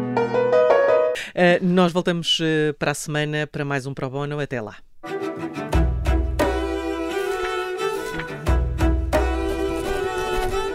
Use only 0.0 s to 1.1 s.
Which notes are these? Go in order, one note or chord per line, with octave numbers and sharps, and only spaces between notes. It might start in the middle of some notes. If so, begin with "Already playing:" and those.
Already playing: B2 G#3 B3
A#4
B4
B4 D#5
A#4 C#5
B4 D#5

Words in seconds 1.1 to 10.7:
Uh, nós voltamos uh, para a semana para mais um Pro Bono. Até lá.